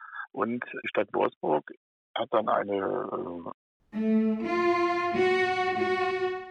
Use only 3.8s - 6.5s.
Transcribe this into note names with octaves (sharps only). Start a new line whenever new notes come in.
A3
F4
F#4
F#4